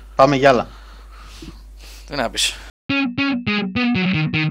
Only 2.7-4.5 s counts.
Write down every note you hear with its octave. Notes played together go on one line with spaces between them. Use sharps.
C#4
C#4
G#3
B3
F#3
D#3
D#3